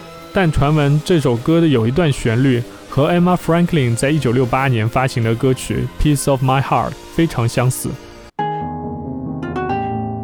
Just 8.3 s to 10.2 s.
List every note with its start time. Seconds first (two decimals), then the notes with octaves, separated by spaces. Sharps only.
8.39 D#3 G#4
8.61 E2
8.83 F#1
9.04 C3
9.26 D#3
9.43 E2 F4
9.56 F#4
9.69 A1 G4
9.91 A2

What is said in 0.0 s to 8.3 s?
但传闻这首歌的有一段旋律。和 Emma Franklin 在一九六八年发行的歌曲《Piece of My Heart》非常相似，